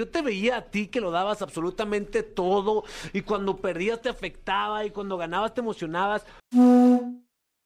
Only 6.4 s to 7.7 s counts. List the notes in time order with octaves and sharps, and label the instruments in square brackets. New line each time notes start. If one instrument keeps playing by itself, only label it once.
[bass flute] B3